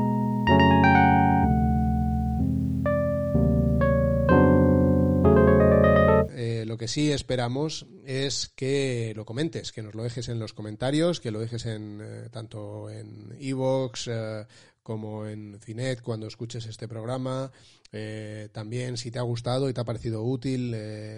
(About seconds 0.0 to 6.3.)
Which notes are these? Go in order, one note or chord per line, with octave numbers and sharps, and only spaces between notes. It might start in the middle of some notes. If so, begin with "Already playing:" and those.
Already playing: B2 G#3 B3 A#5
F2 C#3 F#3 A3 C#4 A#5
A#5
G#5
G5
F#5
D2 C3 F3 A3
F2 C3 E3 G#3 C4
D5
D2 C3 D#3 F#3 A#3
C#5
F2 C#3 F#3 B3 D4 C5
E2 C#3 F#3 A3 G#4
C5
C#5
D#5
D5
D#5
D#5
A4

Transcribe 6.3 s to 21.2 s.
Eh, lo que sí esperamos es que lo comentes, que nos lo dejes en los comentarios, que lo dejes en eh, tanto en Evox eh, como en Cinet cuando escuches este programa. también si te ha gustado y te ha parecido útil,